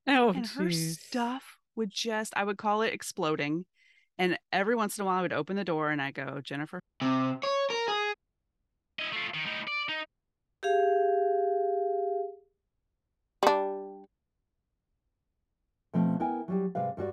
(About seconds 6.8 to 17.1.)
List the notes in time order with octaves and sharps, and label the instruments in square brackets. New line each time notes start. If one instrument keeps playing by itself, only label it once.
[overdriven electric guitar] C3
C#5
A#4
G#4
[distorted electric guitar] E4 D#5
A3 F4
D#3
A2 D#4
D5
D#4
[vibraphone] G4 G#4 F5
[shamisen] G3 D4
[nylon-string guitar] B2 F3 A3 C4
B3 E4 A#4 G5 G#5
F#3 G3 G4
G#2 C3 G3 B4 F5
G2 G3 F#4 D5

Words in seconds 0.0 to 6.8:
oh, and her stuff would just, I would call it exploding. And every once in a while, I would open the door and I go, Jennifer,